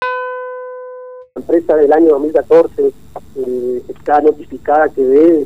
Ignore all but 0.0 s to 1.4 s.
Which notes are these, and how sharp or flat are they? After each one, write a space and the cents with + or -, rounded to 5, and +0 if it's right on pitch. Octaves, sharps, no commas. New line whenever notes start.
B4 +35